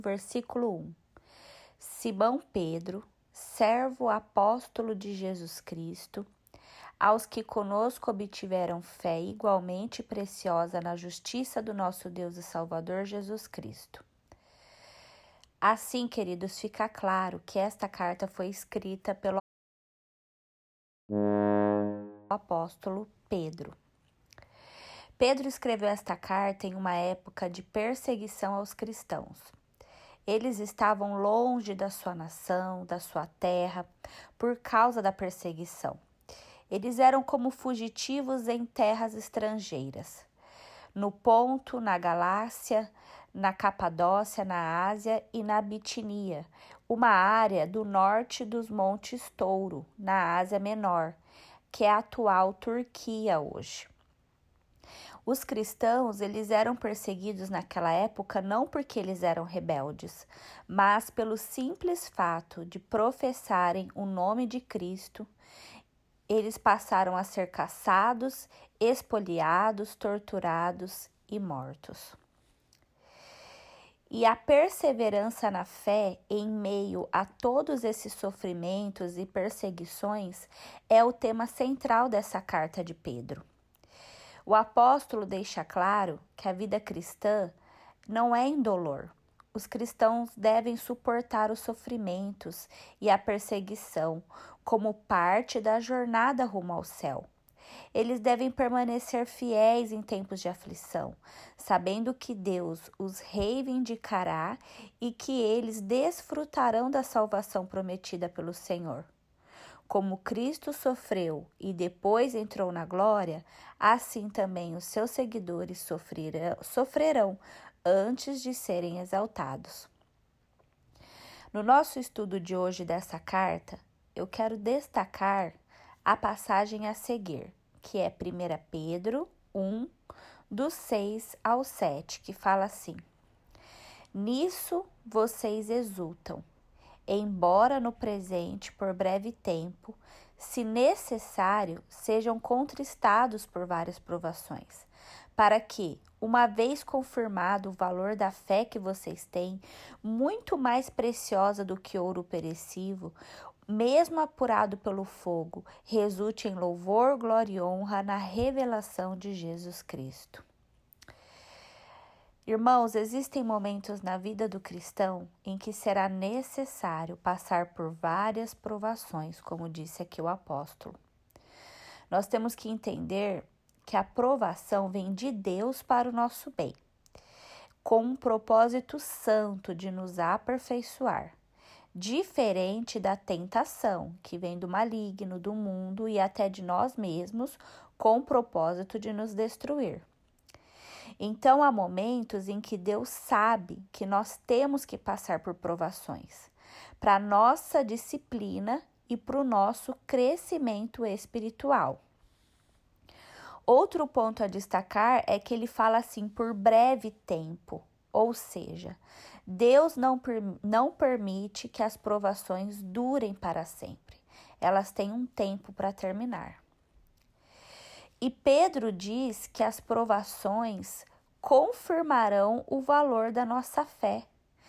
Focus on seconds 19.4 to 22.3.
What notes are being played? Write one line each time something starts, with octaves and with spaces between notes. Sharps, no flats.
G#2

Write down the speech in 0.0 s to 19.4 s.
versículo 1. Simão Pedro, servo apóstolo de Jesus Cristo, aos que conosco obtiveram fé igualmente preciosa na justiça do nosso Deus e Salvador Jesus Cristo. Assim, queridos, fica claro que esta carta foi escrita pelo